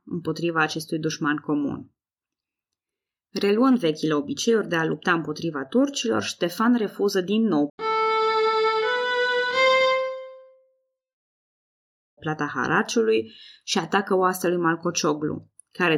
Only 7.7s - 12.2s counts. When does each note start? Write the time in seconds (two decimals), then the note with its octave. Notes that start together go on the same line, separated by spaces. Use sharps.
7.80 A4
8.84 B4
9.53 C5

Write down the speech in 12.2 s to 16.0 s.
plata haraciului și atacă oastea lui Malcocioglu, care